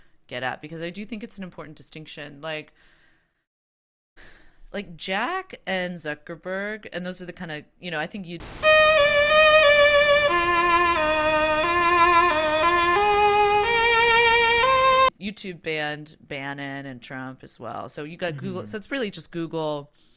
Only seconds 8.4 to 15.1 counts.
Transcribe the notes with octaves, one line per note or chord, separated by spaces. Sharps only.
D#5
D5
D#5
D5
F4
D#4
F4
D#4
F4
G#4
A#4
C5